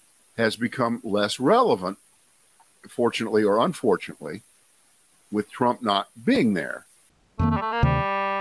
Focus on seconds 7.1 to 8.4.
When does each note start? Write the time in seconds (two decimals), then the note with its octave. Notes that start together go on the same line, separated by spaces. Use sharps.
7.39 F2 D#3 A3 A#3
7.51 A3
7.57 G3
7.61 A3
7.72 A#3
7.83 D2 C3 D#3 G3